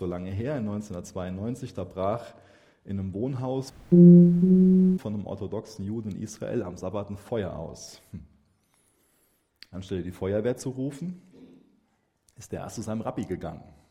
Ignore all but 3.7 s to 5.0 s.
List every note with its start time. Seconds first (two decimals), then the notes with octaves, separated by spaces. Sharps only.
3.92 F3
4.42 F#3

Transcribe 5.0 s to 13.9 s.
von einem orthodoxen Juden in Israel am Sabbat ein Feuer aus. Hm. Anstelle die Feuerwehr zu rufen, ist der erst zu seinem Rabbi gegangen